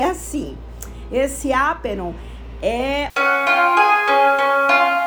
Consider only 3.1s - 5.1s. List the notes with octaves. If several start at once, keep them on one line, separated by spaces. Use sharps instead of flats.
C#4 F#5
F4 G5
G#4 G#5
C#4
C#4
F4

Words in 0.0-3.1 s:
assim. Esse Aperon é